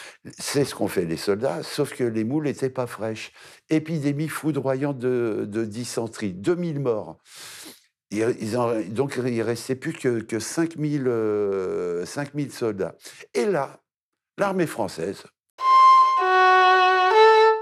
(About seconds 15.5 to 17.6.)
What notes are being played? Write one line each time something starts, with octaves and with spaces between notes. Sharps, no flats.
C6
F#4
A4